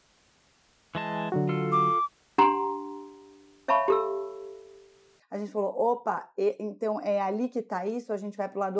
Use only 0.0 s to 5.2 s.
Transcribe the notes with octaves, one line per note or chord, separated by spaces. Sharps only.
E3 G#3 A5
D3 F#3 F#4
F4 A4
D6
D4 G4 F#5 G#5 A#5 C6
C#5 E5 F5 A5 B5 C#6
G4 A4 E6